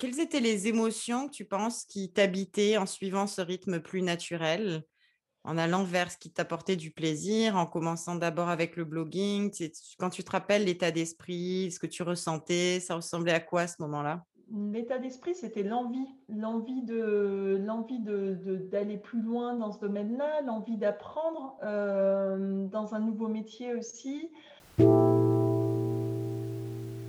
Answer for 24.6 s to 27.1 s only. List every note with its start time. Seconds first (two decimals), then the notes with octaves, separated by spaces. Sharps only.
24.78 A#2 E4 G4 A4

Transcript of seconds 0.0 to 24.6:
Quelles étaient les émotions que tu penses qui t'habitaient en suivant ce rythme plus naturel, en allant vers ce qui t'apportait du plaisir, en commençant d'abord avec le blogging? Quand tu te rappelles l'état d'esprit, ce que tu ressentais, ça ressemblait à quoi à ce moment-là? L'état d'esprit, c'était l'envie, l'envie de, d'aller plus loin dans ce domaine-là, l'envie d'apprendre euh, dans un nouveau métier aussi,